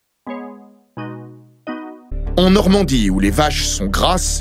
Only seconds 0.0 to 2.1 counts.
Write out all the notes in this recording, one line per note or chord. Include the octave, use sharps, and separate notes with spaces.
G#3 B3 G#4 C#5
B2 G#3 D#4 F#4 D#5
B3 D#4 F#4 D#5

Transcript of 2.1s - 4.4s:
En Normandie, où les vaches sont grasses